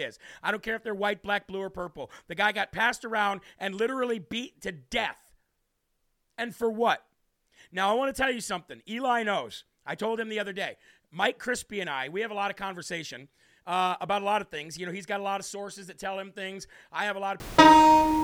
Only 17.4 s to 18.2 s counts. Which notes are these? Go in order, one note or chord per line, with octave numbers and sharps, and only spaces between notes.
D#4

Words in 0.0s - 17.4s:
is. I don't care if they're white, black, blue, or purple. The guy got passed around and literally beat to death. And for what? Now, I want to tell you something. Eli knows. I told him the other day. Mike Crispy and I, we have a lot of conversation uh, about a lot of things. You know, he's got a lot of sources that tell him things. I have a lot of